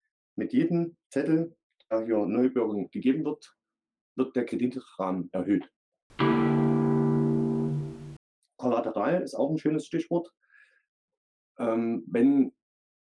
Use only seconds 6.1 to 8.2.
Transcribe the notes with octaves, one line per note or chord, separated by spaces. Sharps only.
D3 A#3 E4 G4